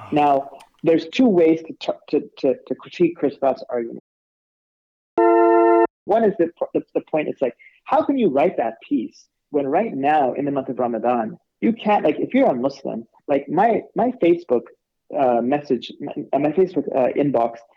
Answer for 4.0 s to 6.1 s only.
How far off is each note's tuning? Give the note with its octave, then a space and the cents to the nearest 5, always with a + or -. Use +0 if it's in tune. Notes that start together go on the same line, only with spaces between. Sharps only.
F4 -35 A4 +35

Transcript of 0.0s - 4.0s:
Now, there's two ways to, to, to, to critique Kristof's argument.